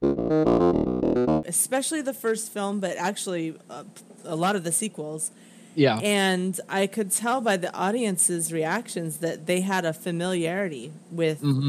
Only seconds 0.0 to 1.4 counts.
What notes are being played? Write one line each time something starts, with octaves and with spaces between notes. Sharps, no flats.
C#2
A#1
D#3
A#1
F2
D#1
B1
E1
B2
D#2